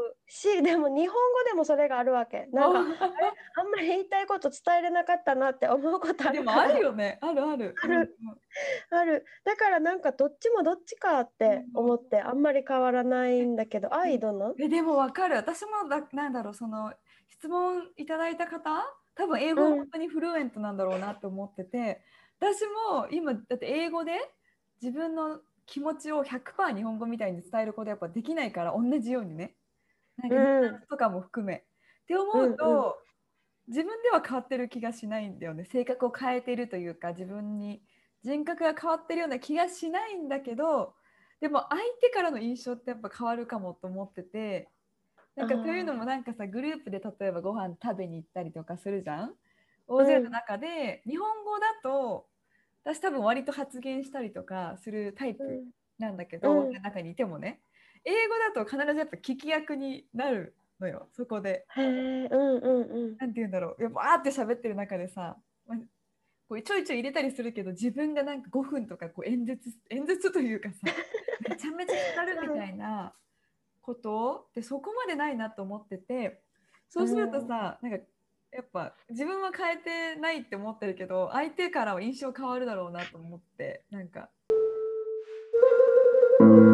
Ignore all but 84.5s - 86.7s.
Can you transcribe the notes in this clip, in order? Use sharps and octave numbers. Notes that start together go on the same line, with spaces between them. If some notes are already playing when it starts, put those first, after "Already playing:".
Already playing: A4
A#4
C5
A#4
C5
A#4
C5
A#4
C5
A#4
C5
A2 A#4
C5
A#4